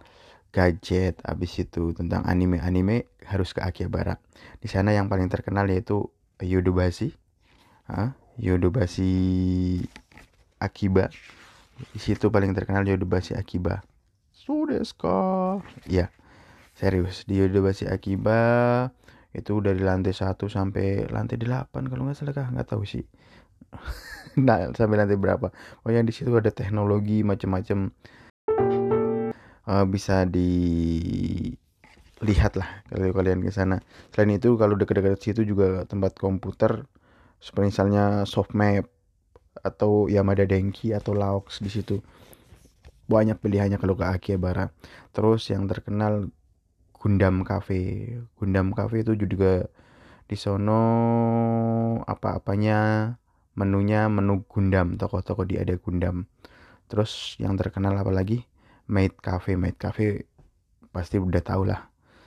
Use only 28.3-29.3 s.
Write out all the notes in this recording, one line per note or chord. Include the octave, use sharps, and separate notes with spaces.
A4
A#2 G4
A#2 A4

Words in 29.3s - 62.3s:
uh, bisa dilihat lah kalau kalian ke sana. Selain itu kalau dekat-dekat situ juga tempat komputer seperti misalnya Softmap atau Yamada Denki atau Laux di situ. Banyak pilihannya kalau ke Akihabara. Terus yang terkenal Gundam Cafe. Gundam Cafe itu juga di sono apa-apanya menunya menu Gundam, toko-toko di ada Gundam. Terus yang terkenal apa lagi? Made Cafe. Made Cafe pasti udah tau lah.